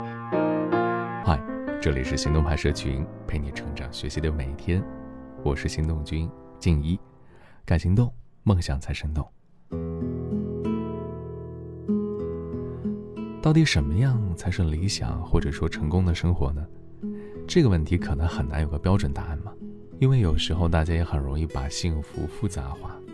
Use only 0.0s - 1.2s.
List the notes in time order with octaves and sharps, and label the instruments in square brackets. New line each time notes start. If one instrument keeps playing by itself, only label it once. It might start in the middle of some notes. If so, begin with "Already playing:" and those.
Already playing: [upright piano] A#2
[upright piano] F3 A#3 [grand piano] D#4
[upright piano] A#2 [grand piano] F4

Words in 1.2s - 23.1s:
嗨，这里是行动派社群，陪你成长学习的每一天。我是行动君静一，敢行动，梦想才生动。到底什么样才是理想或者说成功的生活呢？这个问题可能很难有个标准答案嘛，因为有时候大家也很容易把幸福复杂化，